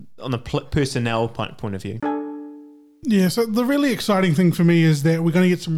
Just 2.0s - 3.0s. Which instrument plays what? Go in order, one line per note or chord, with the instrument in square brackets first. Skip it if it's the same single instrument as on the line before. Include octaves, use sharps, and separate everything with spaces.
[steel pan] D4 A4 G#5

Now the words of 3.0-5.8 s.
Yeah, so the really exciting thing for me is that we're going to get some